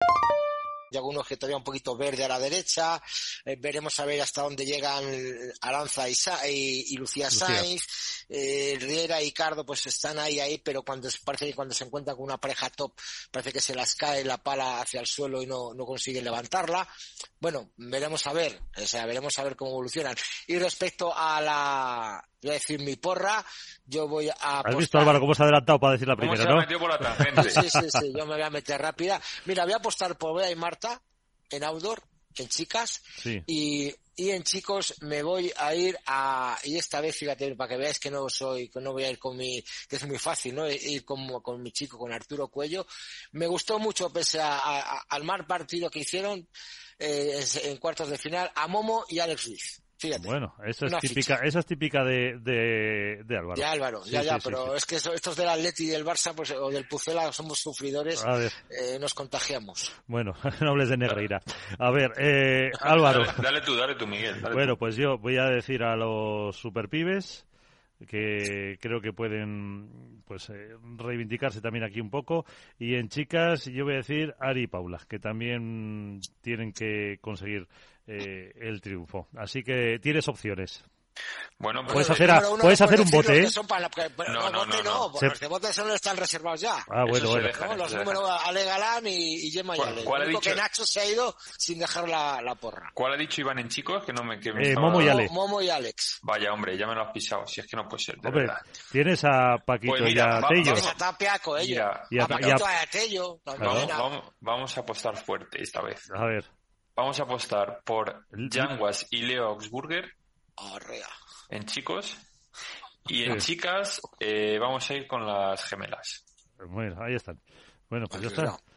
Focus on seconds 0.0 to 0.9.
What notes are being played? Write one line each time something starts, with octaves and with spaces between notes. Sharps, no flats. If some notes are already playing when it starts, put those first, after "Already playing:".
F5
C6
D6
A#5
D5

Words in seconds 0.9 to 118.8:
Yaguno que todavía un poquito verde a la derecha, eh, veremos a ver hasta dónde llegan Aranza y, Lucía Sainz, eh, Riera y Cardo pues están ahí, ahí, pero cuando parece que cuando se encuentran con una pareja top, parece que se las cae la pala hacia el suelo y no, no consiguen levantarla. Bueno, veremos a ver, o sea, veremos a ver cómo evolucionan. Y respecto a la, voy a decir mi porra, yo voy a ¿Has visto Álvaro cómo se ha adelantado para decir la primera, no? por la sí, sí, sí, yo me voy a meter rápida. Mira, voy a apostar por Bea y Marta en outdoor, en chicas, sí. y, y en chicos me voy a ir a, y esta vez fíjate, para que veáis que no soy, que no voy a ir con mi, que es muy fácil, ¿no? Ir con, con mi chico, con Arturo Cuello. Me gustó mucho, pese a, al mal partido que hicieron, eh, en, cuartos de final, a Momo y Alex Ruiz Bueno, esa es típica, esa es típica de, de, Álvaro. De Álvaro, ya, ya, pero es que estos del Atleti y del Barça, pues, o del Pucela, somos sufridores, eh, nos contagiamos. Bueno, nobles de Negreira. A ver, eh, Álvaro. Dale, tú, dale tú, Miguel. bueno, pues yo voy a decir a los superpibes que creo que pueden pues eh, reivindicarse también aquí un poco. Y en chicas yo voy a decir Ari y Paula que también tienen que conseguir eh, el triunfo. Así que tienes opciones bueno, pues puedes hacer, puedes hacer un bote. ¿eh? no, no, no, no, porque los de bote solo están reservados ya. Ah, bueno, bueno. los números Ale Galán y, y Gemma ¿Cuál, ¿Cuál ha dicho? que Nacho se ha ido sin dejar la, la, porra. ¿Cuál ha dicho Iván en chicos? Que no me, que eh, Momo y. Momo y Alex. Vaya, hombre, ya me lo has pisado. Si es que no puede ser, de verdad. Tienes a Paquito pues y a Tello. Tienes a. Y a, Paquito, a, Tello. Vamos, vamos a apostar fuerte esta vez. A ver. Vamos a apostar por Janguas y Leo Augsburger. Arrea en chicos. Y en chicas eh, vamos a ir con las gemelas. Bueno, ahí están. Bueno, pues ya está.